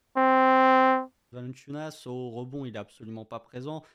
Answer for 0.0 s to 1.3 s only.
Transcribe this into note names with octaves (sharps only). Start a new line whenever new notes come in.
C4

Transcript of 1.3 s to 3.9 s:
Valanciunas. Au rebond, il est absolument pas présent.